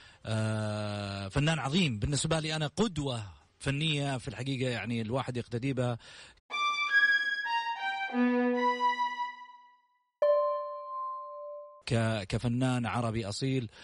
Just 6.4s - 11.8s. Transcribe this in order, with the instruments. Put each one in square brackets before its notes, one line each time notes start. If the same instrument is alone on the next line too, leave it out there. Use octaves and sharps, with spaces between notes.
[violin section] D6
G#6
A#5
G5
B3
B5
[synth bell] D5 C6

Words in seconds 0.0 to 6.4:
آه، فنان عظيم. بالنسبة لي أنا قدوة فنية في الحقيقة يعني الواحد يقتدي بها